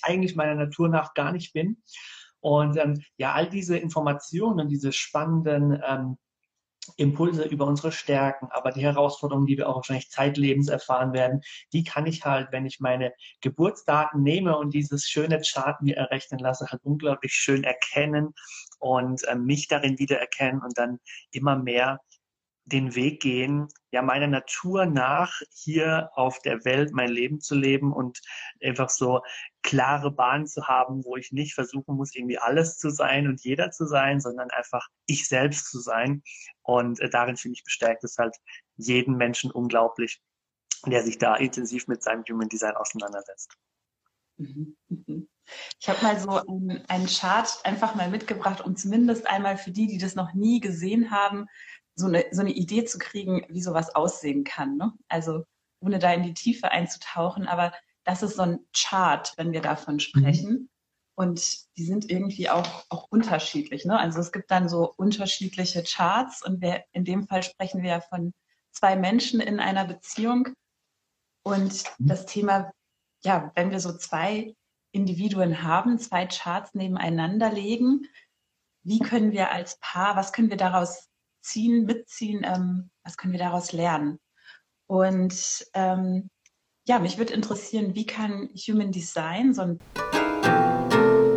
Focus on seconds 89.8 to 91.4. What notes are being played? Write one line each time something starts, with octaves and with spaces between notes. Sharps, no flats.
B4 D5
D#4 E4 G#4 B4 F5
F2 B2 E3 F3 G4
C3 A3 A#4 D5